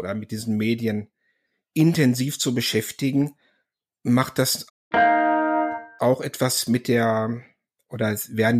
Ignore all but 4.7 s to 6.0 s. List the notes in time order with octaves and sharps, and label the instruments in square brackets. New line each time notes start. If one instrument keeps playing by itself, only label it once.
[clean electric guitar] A#3 [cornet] D#4 [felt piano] F5 G6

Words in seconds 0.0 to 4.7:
oder mit diesen Medien intensiv zu beschäftigen, macht das